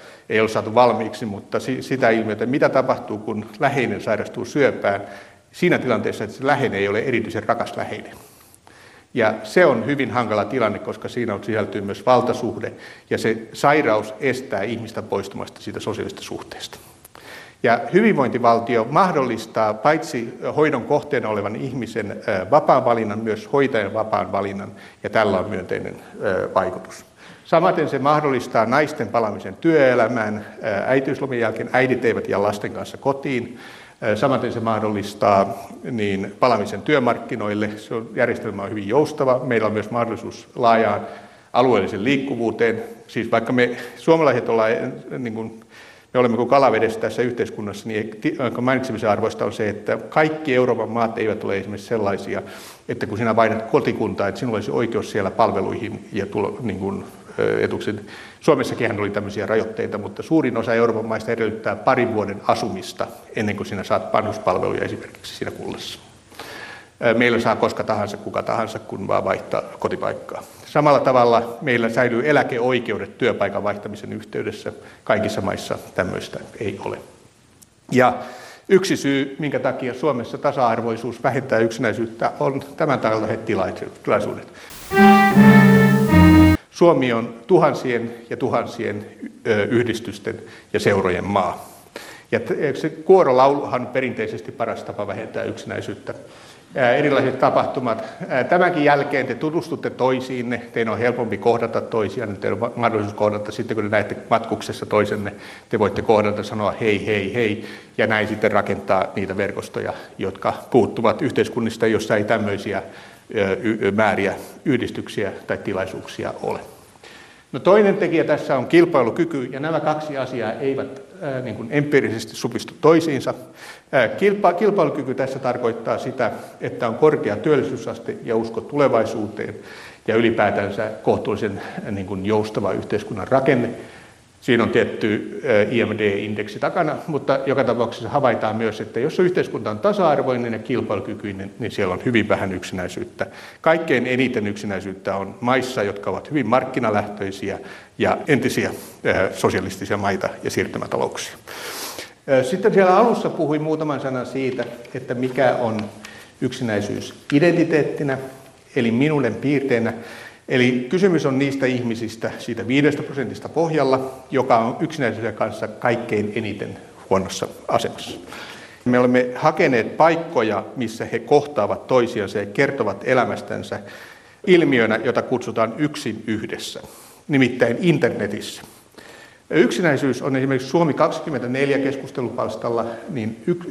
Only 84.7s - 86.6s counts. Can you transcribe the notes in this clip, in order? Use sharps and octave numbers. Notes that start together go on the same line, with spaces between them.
G#3 G4
C#3 G3 G#3 A4
F2 D#4